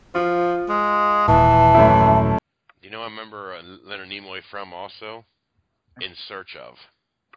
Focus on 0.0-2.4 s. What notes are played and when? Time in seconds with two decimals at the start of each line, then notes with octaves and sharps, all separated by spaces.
0.15 F3 F4
0.69 G#3
1.28 D#1 A#2 E3 A5
1.74 F#2 A3 E4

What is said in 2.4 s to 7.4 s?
You know, I remember uh, Leonard Nimoy from also In Search of.